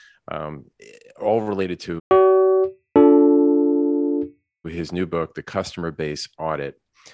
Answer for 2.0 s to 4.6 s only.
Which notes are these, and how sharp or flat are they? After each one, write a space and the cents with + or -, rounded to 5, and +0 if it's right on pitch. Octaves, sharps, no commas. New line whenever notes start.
F#4 +40 D5 -45
D4 -25 F4 +0 A4 +0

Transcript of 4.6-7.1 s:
his new book, The Customer Base Audit.